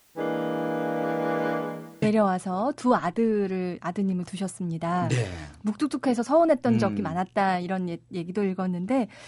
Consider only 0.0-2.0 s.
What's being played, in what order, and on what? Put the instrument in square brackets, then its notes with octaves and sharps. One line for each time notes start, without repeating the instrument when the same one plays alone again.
[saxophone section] E3 G#3 A#3 D4